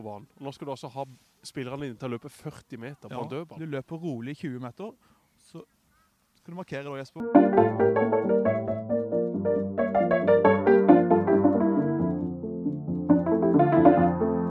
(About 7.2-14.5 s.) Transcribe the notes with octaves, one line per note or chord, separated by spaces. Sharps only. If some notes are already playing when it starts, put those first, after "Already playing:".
Already playing: A#3
G3 D4 F4
G4
A2 F4 A4
A2 G4 A#4
A4 C#5
A#3
A4 C#5
G3
A#4 D5
A2 C#5 E5
A2 C#5 E5
A#3 A#4 D5
F3 A#4 D5
G2
A#4 D5
G2
A#3 C#5 E5
D5 F5
F3
C#5 E5
G2
A#4 D5
G2 A4 C#5
A#3 G4 A#4
F3 D4 F4
G2 F4 A4
E4 G4
G2
D4 F4
A#3
E4
D3
F2
F2
A3
D3
F2
F2 D4
E4
A3
E4 G4
D3
F4
F2 E4
D4 F4
F2
A3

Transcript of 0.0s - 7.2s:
banen. Og Nå skal du altså ha spillerne dine til å løpe 40 meter på ja, en dødball. Du løper rolig 20 meter. Så skal du markere da, Jesper.